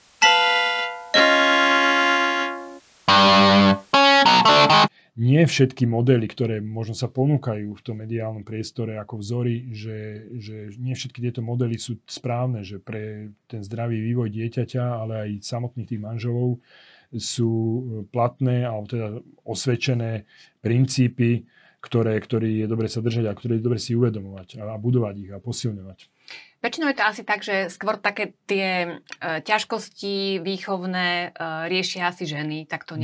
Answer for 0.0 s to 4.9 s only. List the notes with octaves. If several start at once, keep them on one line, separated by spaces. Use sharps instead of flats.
B4 F5 A5 B6 F#7
C#4 F4 D#5
G2
C#4
B2 F#3
A3 D4
D#3 G#3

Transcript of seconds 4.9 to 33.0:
nie všetky modely, ktoré možno sa ponúkajú v tom mediálnom priestore ako vzory, že, že nie všetky tieto modely sú správne, že pre ten zdravý vývoj dieťaťa, ale aj samotných tých manželov sú platné alebo teda osvedčené princípy, ktoré, ktoré je dobre sa držať a ktoré je dobre si uvedomovať a budovať ich a posilňovať. Väčšinou je to asi tak, že skôr také tie e, ťažkosti výchovné e, riešia asi ženy, tak to mhm.